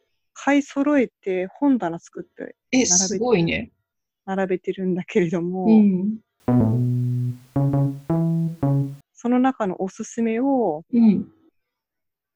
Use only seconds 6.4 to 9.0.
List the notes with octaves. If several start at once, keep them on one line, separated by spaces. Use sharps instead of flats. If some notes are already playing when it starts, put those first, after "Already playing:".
B2
A2
B2
C#3
C#3
E3
C#3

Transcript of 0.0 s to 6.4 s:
買い揃えて本棚作ってえ、すごいね。並べてるんだけれども、うん。